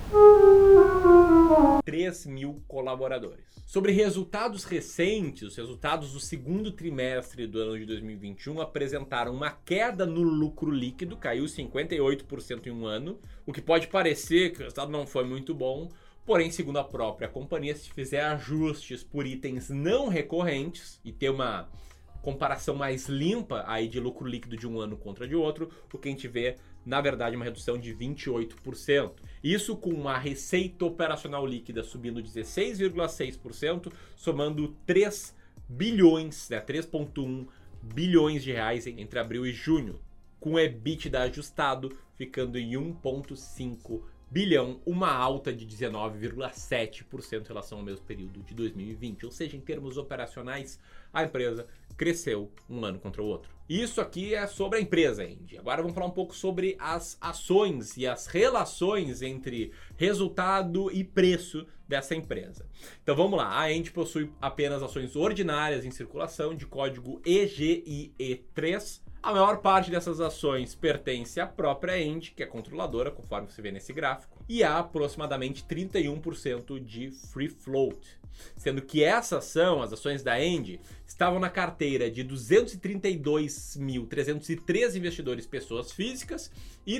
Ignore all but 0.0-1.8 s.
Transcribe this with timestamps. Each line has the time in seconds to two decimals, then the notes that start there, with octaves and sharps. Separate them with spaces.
0.12 G#4
0.35 G4
0.58 G4
0.76 F4
0.81 F#4
0.95 F#4
1.04 F4
1.26 E4
1.49 D#4
1.61 C#4